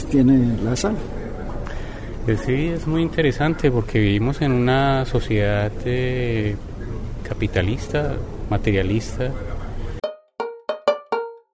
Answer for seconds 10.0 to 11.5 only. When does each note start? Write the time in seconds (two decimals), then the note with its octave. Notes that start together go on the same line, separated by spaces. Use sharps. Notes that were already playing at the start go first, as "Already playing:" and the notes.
10.04 D#5
10.40 A#4
10.69 D#5
10.88 D5
11.12 A#4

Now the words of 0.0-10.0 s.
tienen en la sala. Pues sí, es muy interesante porque vivimos en una sociedad eh, capitalista, materialista,